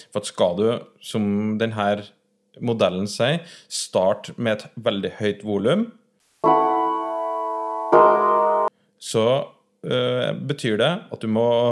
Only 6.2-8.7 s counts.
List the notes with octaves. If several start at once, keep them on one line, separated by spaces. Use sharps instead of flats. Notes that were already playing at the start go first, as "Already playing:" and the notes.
A3 E4 F#5
G#3 F#4 A#4 D6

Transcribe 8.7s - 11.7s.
så øh, betyr det at du må